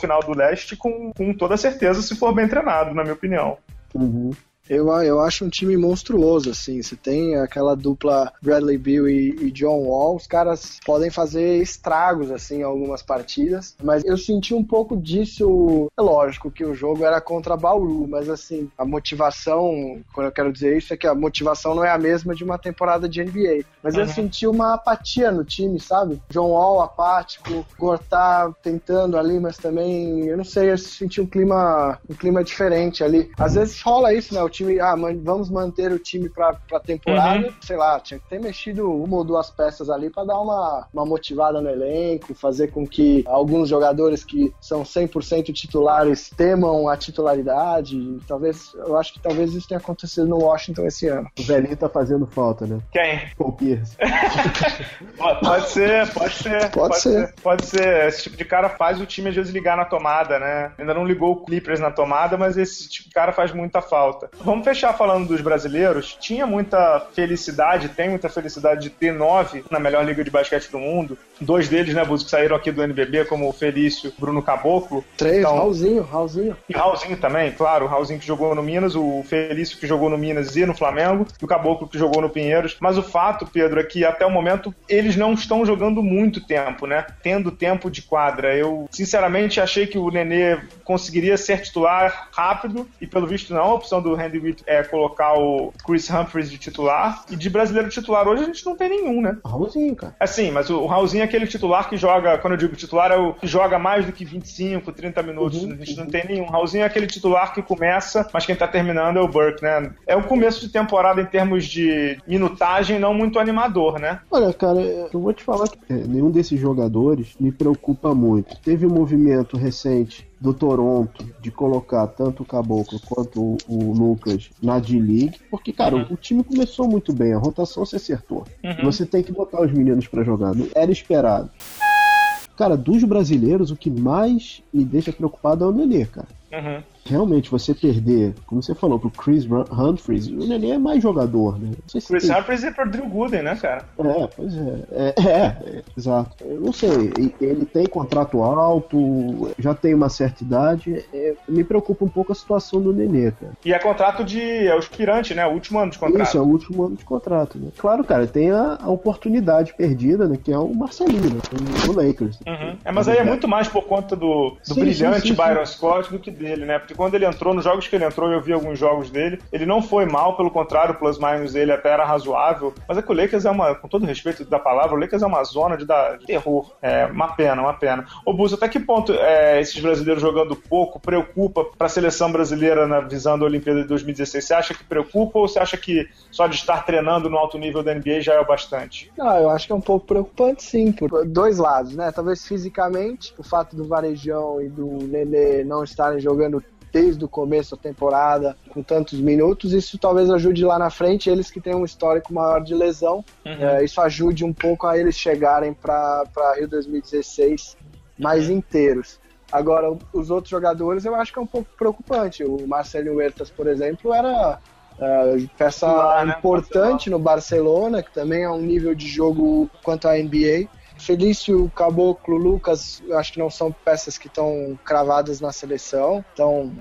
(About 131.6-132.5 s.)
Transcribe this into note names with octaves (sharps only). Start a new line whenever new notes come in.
G#5